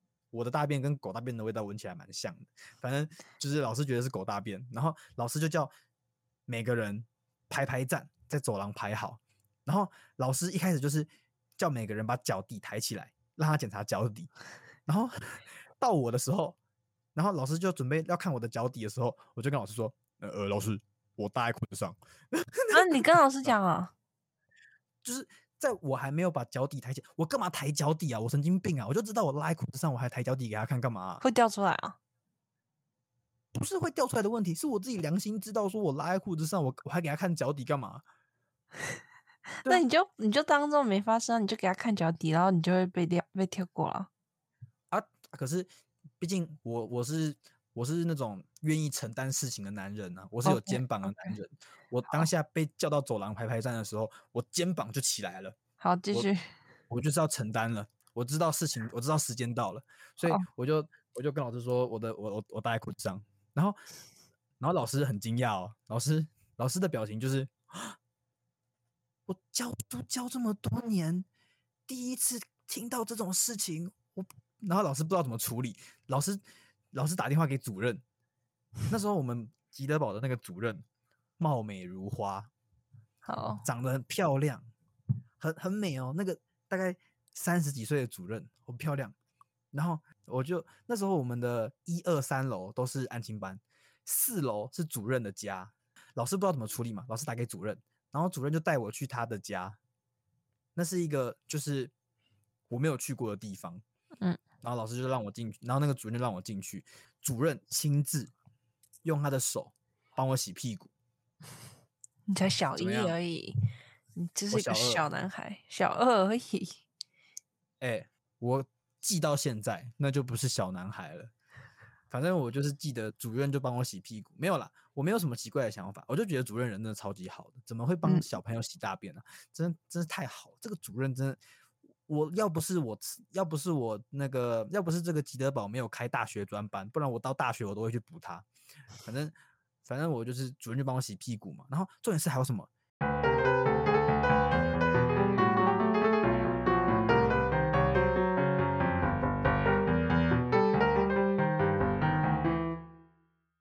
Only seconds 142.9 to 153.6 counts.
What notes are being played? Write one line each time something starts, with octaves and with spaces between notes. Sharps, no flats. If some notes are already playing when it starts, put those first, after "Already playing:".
D2 B4
C3 A#4
C5
C3 B4
D2 A4
D2 G#4
A4
D2
B4
D2
E2 C5
E2
B4
B2
G#4
G3
A2 F#4
F#3 F#4
G4
A3
G#4
A3 A4
G#4
B1 F4
B1
F3 F#4
A2
C2 A#4
C2 B4
D#3 C5
C2 C#5
F#3 C5
F#3
C#3
F#2
F2
G1
G1
G1
G3 A#4
E2
E2
B2
G3 A4
D2
A#4
G3
C5
G3
D#3 C5
G2
G1
D#3
D2
E3